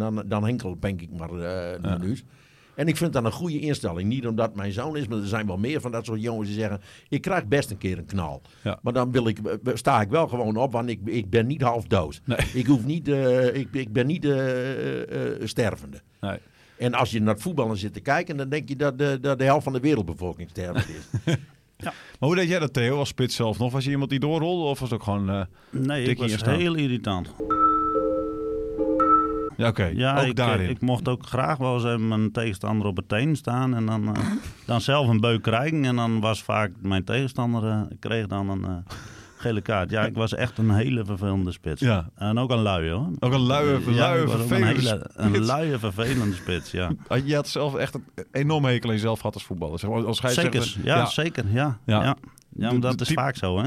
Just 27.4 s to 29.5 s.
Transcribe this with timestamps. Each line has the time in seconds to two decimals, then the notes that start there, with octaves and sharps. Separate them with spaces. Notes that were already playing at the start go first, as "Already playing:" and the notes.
Already playing: D#4 A4 C5
27.50 E6
27.94 D#4 A4 C5
28.78 D#4 A4 C5
29.00 E6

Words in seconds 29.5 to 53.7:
Ja, oké. Ja, ook ik, daarin. ik mocht ook graag wel eens even mijn tegenstander op het teen staan. En dan, eh, dan zelf een beuk krijgen. En dan was vaak mijn tegenstander, eh, kreeg dan een eh, gele kaart. Ja, ik was echt een hele vervelende spits. Ja. En ook een luie hoor. Ook een luie, Ja, luie vervelende een, hele, een luie vervelende spits, ja. Ah, Je had zelf echt een enorm hekel aan jezelf gehad als voetballer. Zeg maar, als. Zeker, ja, zeker, ja. Ja. Ja. maar dat de is vaak zo, hè.